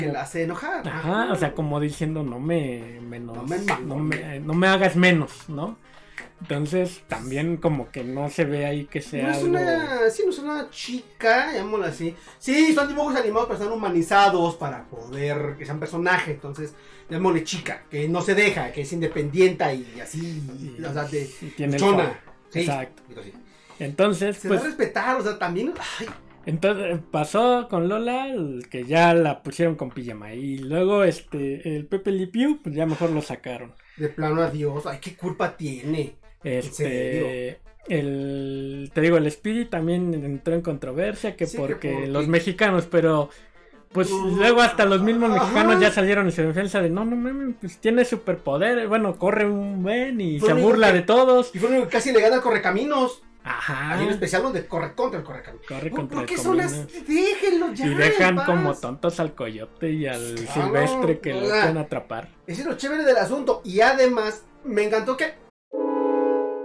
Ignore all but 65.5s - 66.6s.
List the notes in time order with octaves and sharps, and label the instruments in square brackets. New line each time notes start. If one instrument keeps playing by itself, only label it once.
[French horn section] C#4 D#4 G#4 A4 B4 C5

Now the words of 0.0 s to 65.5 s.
Porque la hace enojar. Ajá, o sea, como diciendo, no me, menos, No me no me, no me hagas menos, ¿no? Entonces, también como que no se ve ahí que sea No es algo... una, sí, no es una chica, llamémosla así. Sí, son dibujos animados, pero están humanizados para poder que sean personaje. Entonces, llamémosle chica, que no se deja, que es independiente y así, Y- o sea, de y tiene. Sí, Exacto. sí. Entonces, Se pues... respetar, o sea, también. Ay, Entonces pasó con Lola que ya la pusieron con pijama y luego este el Pepe Pew pues ya mejor lo sacaron. de plano adiós. Ay, qué culpa tiene. Este el te digo el Speedy también entró en controversia que Sí, que porque los mexicanos pero pues Uh, luego hasta los mismos ajá. mexicanos ya salieron en su defensa de no no mames pues tiene superpoderes bueno corre un buen y Fue se burla que- de todos Y fue único que casi le gana Correcaminos. ajá Hay un especial donde corre contra el Correcaminos. corre ¿Por, contra por el qué son las.? Déjenlo ya. y dejan como tontos al coyote y al Claro, silvestre que lo pueden atrapar Ese es lo chévere del asunto. Y además, me encantó que,